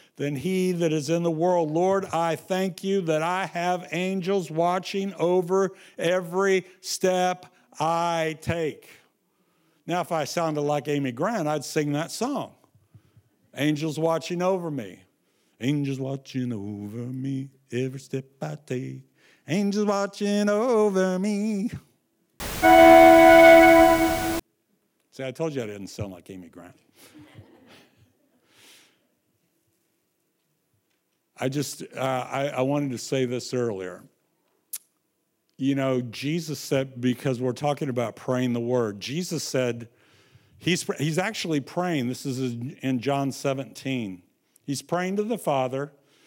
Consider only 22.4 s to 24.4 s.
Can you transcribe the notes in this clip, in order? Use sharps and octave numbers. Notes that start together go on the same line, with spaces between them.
E4 F#5